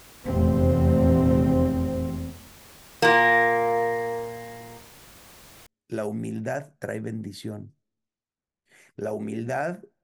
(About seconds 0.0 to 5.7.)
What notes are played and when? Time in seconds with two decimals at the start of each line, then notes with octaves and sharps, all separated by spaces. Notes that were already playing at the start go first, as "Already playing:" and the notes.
0.25 F1 E2 A#2 C4
3.02 A#2 A#3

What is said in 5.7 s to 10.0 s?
La humildad trae bendición. La humildad